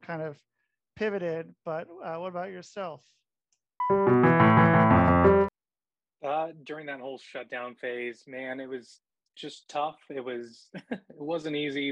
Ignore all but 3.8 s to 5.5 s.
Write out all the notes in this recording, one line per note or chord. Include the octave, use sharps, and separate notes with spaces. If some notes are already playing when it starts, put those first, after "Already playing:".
Already playing: B5
G3
B2
E3
A2
E3
A2
F2
F2
G3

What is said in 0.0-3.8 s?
kind of pivoted but uh, what about yourself